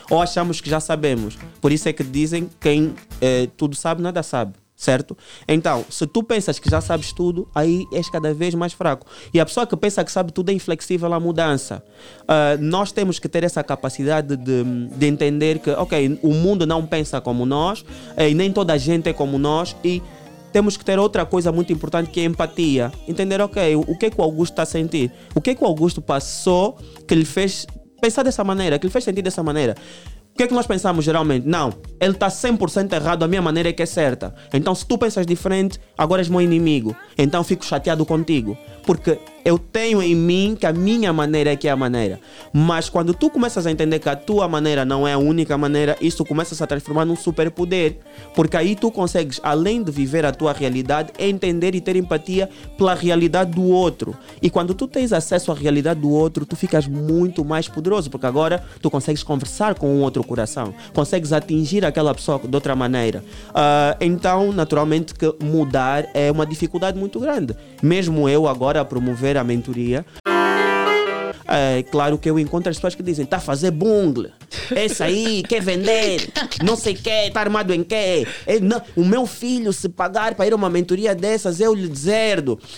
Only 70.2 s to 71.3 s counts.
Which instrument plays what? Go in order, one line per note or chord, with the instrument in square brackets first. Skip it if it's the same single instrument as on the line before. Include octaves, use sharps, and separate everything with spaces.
[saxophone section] G2 E3 G3 F4
F#4
G#4
G4
G#4
E3 G3 G4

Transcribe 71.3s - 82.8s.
é claro que eu encontro as pessoas que dizem: tá a fazer bungle, esse aí quer vender, não sei o quê, tá armado em quê? É, não, o meu filho, se pagar para ir a uma mentoria dessas, eu lhe deserdo.